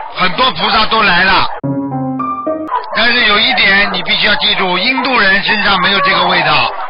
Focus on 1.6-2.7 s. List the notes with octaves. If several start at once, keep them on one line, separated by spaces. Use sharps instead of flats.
C#3
C4
D6
D#4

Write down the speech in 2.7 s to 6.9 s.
但是有一点你必须要记住，印度人身上没有这个味道，